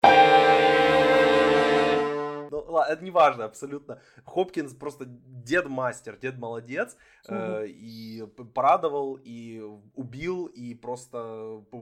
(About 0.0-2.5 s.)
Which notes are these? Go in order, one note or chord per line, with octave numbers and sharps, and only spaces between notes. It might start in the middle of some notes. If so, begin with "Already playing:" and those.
D3 A#3 D#4 C5 G5